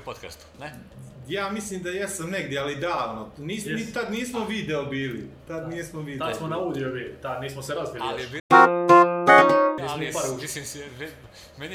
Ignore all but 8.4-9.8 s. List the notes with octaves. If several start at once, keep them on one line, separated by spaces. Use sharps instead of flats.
F3 C4 F#4 A#4
F3 F4
C#4 G#4 D#5 F#5
D#4
C#4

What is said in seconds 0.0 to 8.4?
podcastu, ne? Ja mislim da jesam negdje, ali davno. Nis, Jes. ni, tad nismo video bili. Tad nismo video Taj smo na audio bili, ta, nismo se razbili Ali, još,